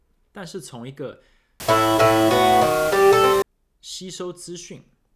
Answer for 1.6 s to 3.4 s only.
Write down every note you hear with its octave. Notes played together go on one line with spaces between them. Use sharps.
A2 E4
A2 E4
B3 F#4
D#3
G3 G4
A4
C4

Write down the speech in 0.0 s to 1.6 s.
但是从一个